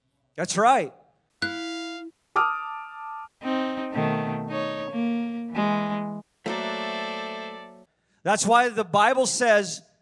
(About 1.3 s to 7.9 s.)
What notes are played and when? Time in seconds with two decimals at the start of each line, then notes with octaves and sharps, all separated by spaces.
1.42 E4 F5 F#6
2.36 A5 D6 D#6 F6
3.43 C4 D#4
3.92 B2 D#3 A3
4.49 D#4 C#5
4.90 A#3
5.51 E3 G#3
6.46 F#3 A3 A#3 F#4 A4 C5 D5 E5